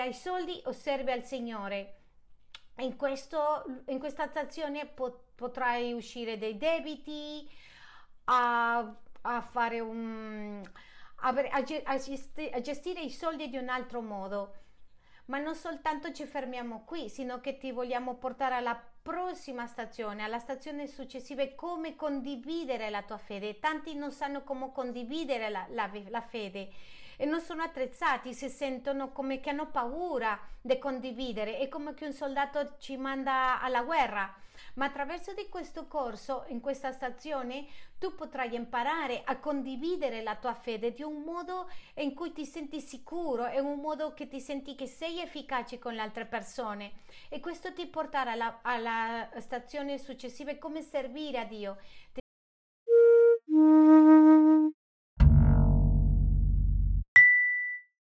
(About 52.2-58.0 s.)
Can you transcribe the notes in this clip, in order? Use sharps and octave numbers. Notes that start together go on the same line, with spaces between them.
A#4
D#4
F#1 D2
B6